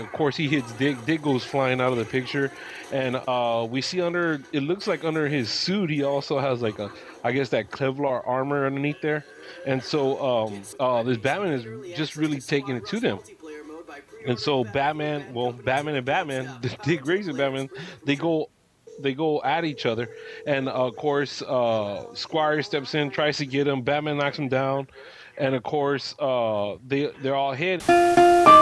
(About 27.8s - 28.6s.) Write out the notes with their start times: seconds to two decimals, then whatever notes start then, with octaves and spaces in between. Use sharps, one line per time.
27.89 F4
28.17 F4
28.46 D#4 D6